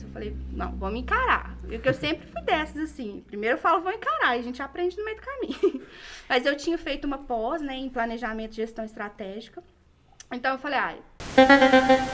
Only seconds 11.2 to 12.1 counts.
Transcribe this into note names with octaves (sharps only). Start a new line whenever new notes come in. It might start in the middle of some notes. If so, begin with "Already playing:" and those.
C4
C#4
C4
C4
C4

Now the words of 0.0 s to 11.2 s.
Eu falei, não, vamos encarar. Porque eu sempre fui dessas, assim. Primeiro eu falo, vou encarar, e a gente aprende no meio do caminho. Mas eu tinha feito uma pós, né, em planejamento e gestão estratégica. Então eu falei, ah,